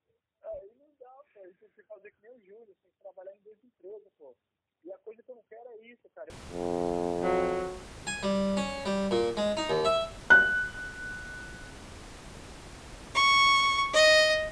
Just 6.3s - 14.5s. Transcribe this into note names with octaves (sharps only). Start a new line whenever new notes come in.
F2
F#3
G#5
G3
C#4
G3
A#2
G#3
D#4
D#2
E5
F#6
C#6
D#5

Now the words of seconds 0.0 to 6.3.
Aí não dá, pô. Você tem que fazer que nem o Júlio, tem que trabalhar em duas empresas, pô. E a coisa que eu não quero é isso, cara.